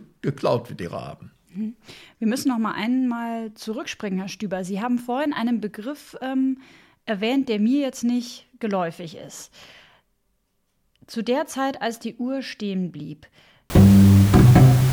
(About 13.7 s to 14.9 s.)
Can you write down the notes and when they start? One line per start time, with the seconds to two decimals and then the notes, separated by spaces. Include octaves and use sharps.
13.75 G2
14.34 A#2
14.39 B2
14.55 C3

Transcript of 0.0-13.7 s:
geklaut wie die Raben. Mhm. Wir müssen noch mal einmal zurückspringen, Herr Stüber. Sie haben vorhin einen Begriff ähm, erwähnt, der mir jetzt nicht geläufig ist. Zu der Zeit, als die Uhr stehen blieb,